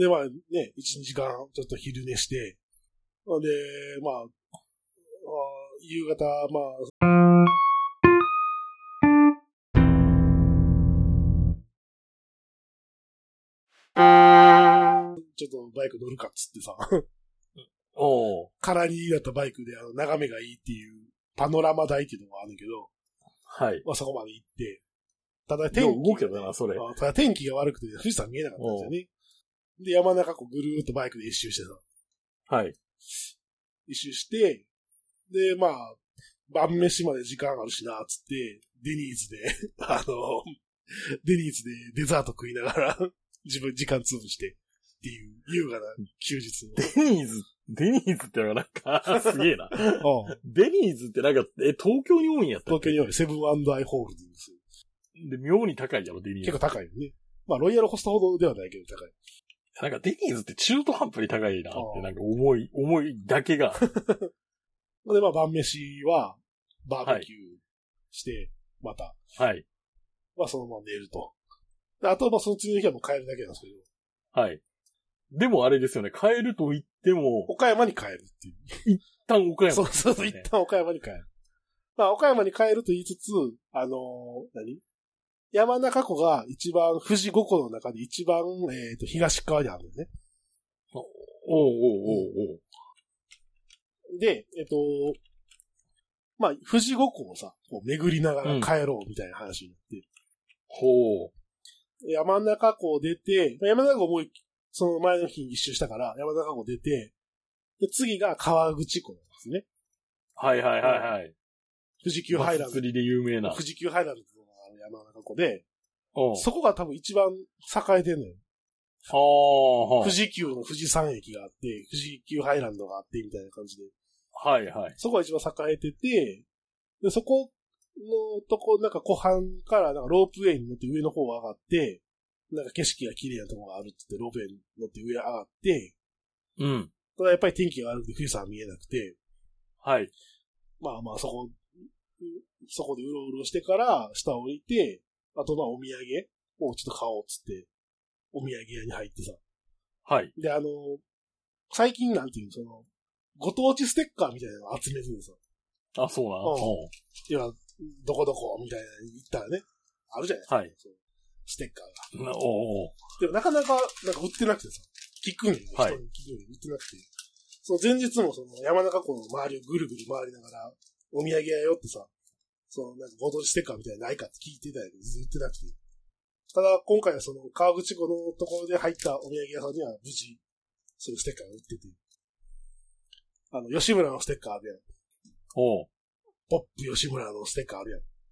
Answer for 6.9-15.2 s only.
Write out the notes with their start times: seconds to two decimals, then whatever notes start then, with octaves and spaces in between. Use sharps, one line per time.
7.02 F3
7.47 C#6
8.04 F4
8.21 D#6
9.03 D4
9.75 E1 A#1 E3 C4
13.97 F3 G5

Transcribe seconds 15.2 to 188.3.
ちょっとバイク乗るかっつってさ、おー空になったバイクであの眺めがいいっていう、パノラマ台っていうのがあるんだけど、はい。まあそこまで行って、ただで天気も動けたな、それ。あただ天気が悪くて富士山見えなかったんですよね。で、山中湖ぐるーっとバイクで一周してさ、はい。一周して、で、まあ、晩飯まで時間あるしな、つって、デニーズで、 あの、デニーズでデザート食いながら、自分時間潰して、っていう優雅な休日デニーズ、デニーズってのがなんか、 すげえな。デニーズってなんか、え、東京に多いんやったっ東京にあるセブンアイ・ホールディングス。けで、妙に高いやろ、デニーズ。結構高いよね。まあ、ロイヤルホストほどではないけど高い。なんかデニーズって中途半端に高いなって、なんか思い、思いだけが。で、まあ、晩飯は、バーベキューして、また、はい。まあ、そのまま寝ると。であと、まあ、その次の日はもう帰るだけなんですけど、はい。でもあれですよね、帰ると言っても、岡山に帰るっていう。一旦岡山、そうそうそう、一旦岡山に帰る。まあ、岡山に帰ると言いつつ、あのー何？山中湖が一番、富士五湖の中で一番、えっ、と、東側にあるんだよね。おうおうおうおうで、えっ、と、まあ、富士五湖をさ、こう巡りながら帰ろうみたいな話になって、ほう。山中湖を出て、まあ山中湖もうその前の日に一周したから、山中湖出て、で、次が川口湖なんですね。はいはいはいはい。富士急ハイランド。釣りで有名な。富士急ハイランドの山中湖で、うん。そこが多分一番栄えてんのよ。富士急の富士山駅があって、富士急ハイランドがあって、みたいな感じで。あ。はいはい。そこが一番栄えてて、で、そこのとこ、なんか湖畔からなんかロープウェイに乗って上の方上がって、なんか景色が綺麗なとこがあるって言って、ロープウェイに乗って上上がって、うん。ただやっぱり天気が悪くて富士山見えなくて、はい。まあまあそこ、そこでうろうろしてから下降りて、あとまあお土産をちょっと買おうっつって、お土産屋に入ってさ。はい。で、あの、最近なんていうの、その、ご当地ステッカーみたいなのを集めてるさ。あ、そうな。うんうん要は、どこどこみたいな行ったらね、あるじゃないですか。はい。ステッカーが。なおでもなかなか、なんか売ってなくてさ、聞くんよ、ね、はい人に聞くんよ、売ってなくて。その前日もその山中湖の周りをぐるぐる回りながら、お土産屋よってさ、そのなんかご当地ステッカーみたいなのないかって聞いてたんやけど、売ってなくて。ただ、今回はその川口湖のところで入ったお土産屋さんには無事、そういうステッカーが売ってて。あの、吉村のステッカーあるやん。おうポップ吉村のステッカーあるやん。